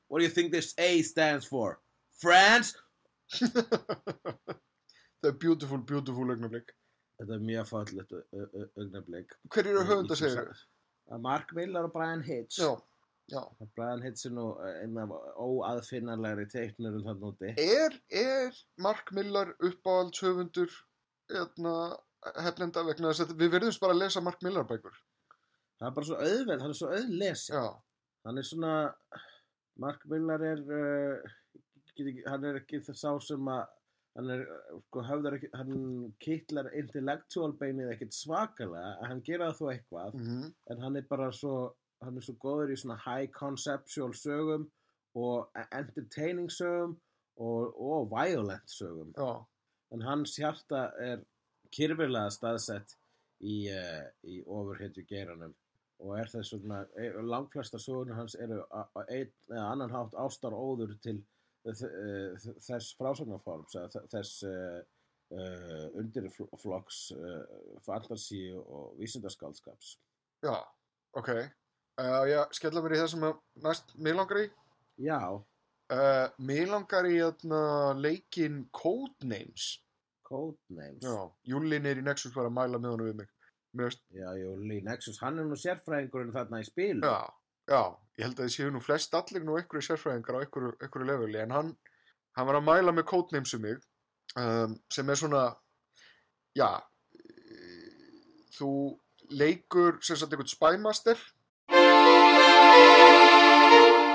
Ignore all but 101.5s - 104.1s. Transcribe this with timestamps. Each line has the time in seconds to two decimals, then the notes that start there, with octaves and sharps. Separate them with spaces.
101.72 D4 F4 A4 C5
102.05 B4
102.38 C5
102.71 B4
103.70 A#4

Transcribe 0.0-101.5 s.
What do you think this A stands for? France? það er beautiful, beautiful augnablik Þetta er mjög fallegt augnablik Hver eru höfunda segir Að Mark Miller og Brian Hitch Já, já Brian Hitch er nú eh, einn af óaðfinnanlegri teiknurum þann úti Er, er Mark Millar uppáhalds höfundur hérna, hefnenda vegna þess að við verðumst bara að lesa Mark Millar bækur Það er bara svo auðveld, hann er svo auðlesi Já, Hann er svona Mark Millar er uh, get ekki, hann er ekki það sá sem að hann er, uh, sko, höfðar ekki hann kittlar intellectual beinið ekkit svakalega, en hann gera það þó eitthvað mm en hann er bara svo hann er svo góður í svona high conceptual sögum og entertaining sögum og, og violent sögum. Já, en hans hjarta er kyrfilega staðsett í, uh, í ofurhetju geiranum og er þess vegna e- langflesta söguna hans eru einn eða annan hátt ástar óður til þ- eh, þess frásagnarforms þess uh, undirflokks uh, fantasi og vísindaskaldskaps já, ok. Uh, Já, skella mér í það sem að næst mig langar í? Já, Mig langar í leikin Codenames Codenames Já, Júlin er í Nexus var að mæla með honum við mig Mér veist, Já, jú, Lee Nexus, hann er nú sérfræðingurinn þarna í spil já, já, ég held að þið séu nú flest allir nú einhverju sérfræðingar á einhverju, einhverju leveli en hann, hann var að mæla með Codenames um mig um, sem er svona já eh, þú leikur sem sagt einhvern spymaster